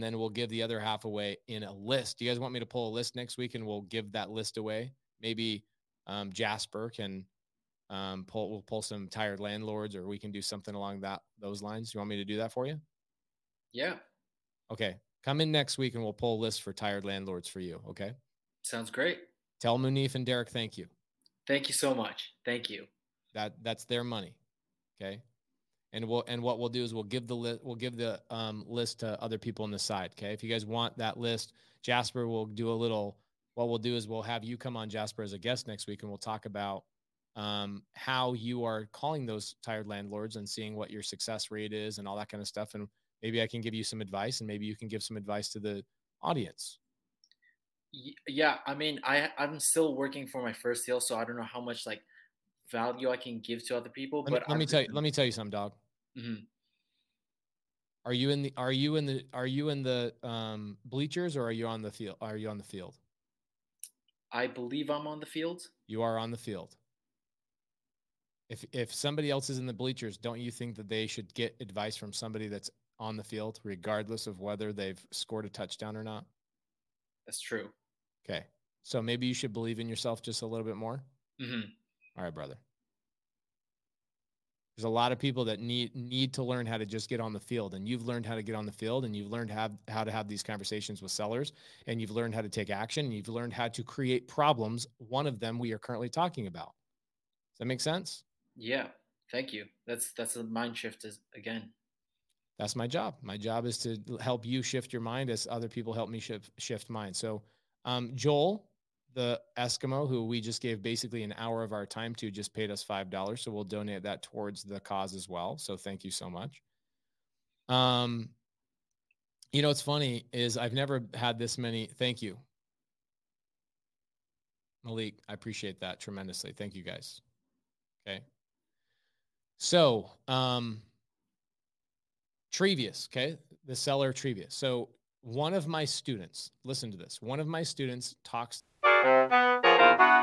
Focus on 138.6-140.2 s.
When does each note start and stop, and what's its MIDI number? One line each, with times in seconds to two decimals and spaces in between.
138.84 139.00 66
138.84 139.00 68
138.84 139.00 70
138.84 139.00 74
139.03 139.20 48
139.30 139.53 59
139.63 139.75 53
139.63 139.75 58
139.63 139.75 59
139.63 139.75 68
139.63 139.75 70
139.63 139.75 73
139.79 139.91 40
139.79 139.91 46
139.79 139.91 51
139.79 139.91 65
139.79 139.91 70
139.79 139.91 72
139.98 140.19 59
139.98 140.19 62
139.98 140.19 64
139.98 140.19 66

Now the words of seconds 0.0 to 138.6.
then we'll give the other half away in a list. Do you guys want me to pull a list next week and we'll give that list away? Maybe um, Jasper can um, pull we'll pull some tired landlords, or we can do something along that those lines. Do you want me to do that for you? Yeah. Okay. Come in next week and we'll pull a list for tired landlords for you. Okay. Sounds great. Tell Munif and Derek thank you. Thank you so much. Thank you. That that's their money. Okay. And we'll and what we'll do is we'll give the list we'll give the um, list to other people on the side. Okay. If you guys want that list, Jasper will do a little. What we'll do is we'll have you come on Jasper as a guest next week and we'll talk about um, how you are calling those tired landlords and seeing what your success rate is and all that kind of stuff. And maybe I can give you some advice and maybe you can give some advice to the audience. Yeah. I mean, I, I'm still working for my first deal, so I don't know how much like value I can give to other people, let but me, let me tell you, let me tell you something, dog. Mm-hmm. Are you in the, are you in the, are you in the um, bleachers or are you on the field? Are you on the field? I believe I'm on the field. You are on the field if if somebody else is in the bleachers, don't you think that they should get advice from somebody that's on the field, regardless of whether they've scored a touchdown or not? That's true. Okay, so maybe you should believe in yourself just a little bit more. Mm-hmm. All right, brother. There's a lot of people that need need to learn how to just get on the field, and you've learned how to get on the field, and you've learned how, how to have these conversations with sellers, and you've learned how to take action, and you've learned how to create problems. One of them we are currently talking about. Does that make sense? Yeah, thank you. That's that's a mind shift is again. That's my job. My job is to help you shift your mind as other people help me shift shift mine. So, um, Joel, the Eskimo, who we just gave basically an hour of our time to, just paid us five dollars. So we'll donate that towards the cause as well. So thank you so much. Um, you know, what's funny is I've never had this many. Thank you, Malik. I appreciate that tremendously. Thank you guys. Okay. So, um, Trevius, okay, the seller Trevius. So, one of my students, listen to this. One of my students talks